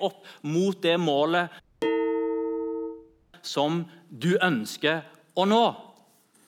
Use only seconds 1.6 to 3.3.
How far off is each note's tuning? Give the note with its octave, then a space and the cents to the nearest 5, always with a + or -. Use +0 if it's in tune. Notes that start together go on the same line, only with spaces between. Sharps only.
E4 -20 A4 +40